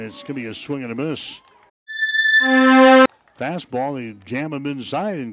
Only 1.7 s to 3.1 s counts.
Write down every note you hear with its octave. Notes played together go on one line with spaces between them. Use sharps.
A6
C4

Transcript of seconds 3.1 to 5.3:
Fastball, they jam him inside and